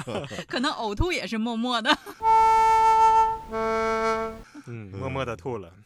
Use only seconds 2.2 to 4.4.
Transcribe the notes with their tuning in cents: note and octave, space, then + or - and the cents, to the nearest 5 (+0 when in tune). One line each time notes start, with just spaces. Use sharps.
A4 +20
A3 +25